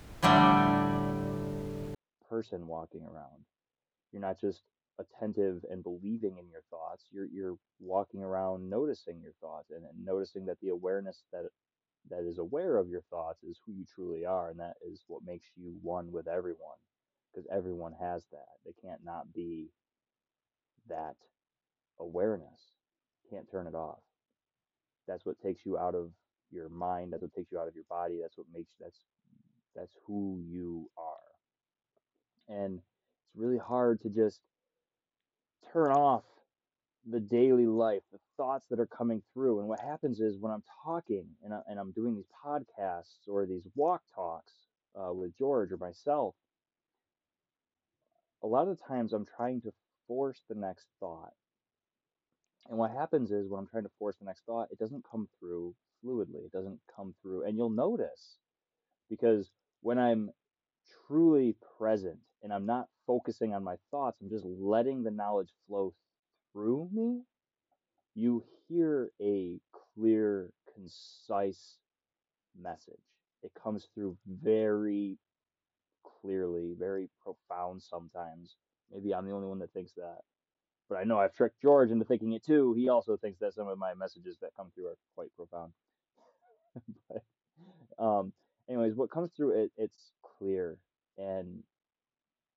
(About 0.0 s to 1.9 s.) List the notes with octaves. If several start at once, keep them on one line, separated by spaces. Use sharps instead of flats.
A2 D3 G3 A3 D5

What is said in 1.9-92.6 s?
person walking around. You're not just attentive and believing in your thoughts. You're you're walking around noticing your thoughts and, and noticing that the awareness that that is aware of your thoughts is who you truly are, and that is what makes you one with everyone. Because everyone has that. They can't not be that awareness. Can't turn it off. That's what takes you out of your mind. That's what takes you out of your body. That's what makes that's that's who you are. And it's really hard to just turn off the daily life, the thoughts that are coming through. And what happens is when I'm talking and, I, and I'm doing these podcasts or these walk talks uh, with George or myself, a lot of times I'm trying to force the next thought. And what happens is when I'm trying to force the next thought, it doesn't come through fluidly. It doesn't come through. And you'll notice because when I'm truly present and I'm not focusing on my thoughts, I'm just letting the knowledge flow through me, you hear a clear, concise message. It comes through very clearly, very profound sometimes. Maybe I'm the only one that thinks that. But I know I've tricked George into thinking it too. He also thinks that some of my messages that come through are quite profound. but um, anyways, what comes through it, it's clear and